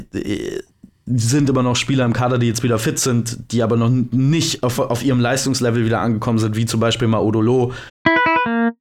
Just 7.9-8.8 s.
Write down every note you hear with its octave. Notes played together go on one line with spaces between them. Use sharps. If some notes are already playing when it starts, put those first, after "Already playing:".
E4
B4
E4
B4
A#3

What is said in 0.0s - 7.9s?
äh, sind immer noch Spieler im Kader, die jetzt wieder fit sind, die aber noch nicht auf, auf ihrem Leistungslevel wieder angekommen sind, wie zum Beispiel mal Odolo.